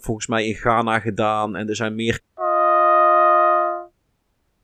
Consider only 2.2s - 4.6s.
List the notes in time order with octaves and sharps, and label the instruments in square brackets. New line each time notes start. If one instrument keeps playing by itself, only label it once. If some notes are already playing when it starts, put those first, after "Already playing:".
[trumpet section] F4 D#5